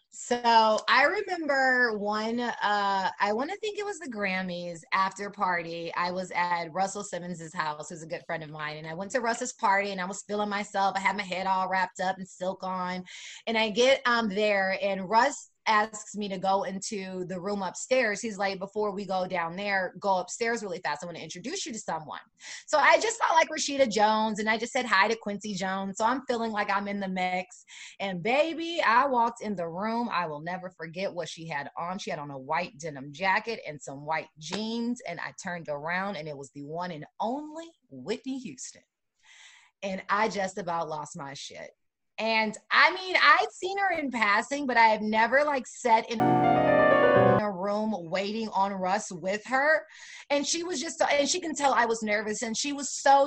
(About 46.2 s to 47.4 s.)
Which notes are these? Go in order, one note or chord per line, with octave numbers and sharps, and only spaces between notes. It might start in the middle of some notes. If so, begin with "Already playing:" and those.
Already playing: C3 F3 A#3 D4 F#5
F5
D#5
D5
D5
C#5
B4
B2 G3 B3 C5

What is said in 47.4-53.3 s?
a room waiting on Russ with her. And she was just, and she can tell I was nervous and she was so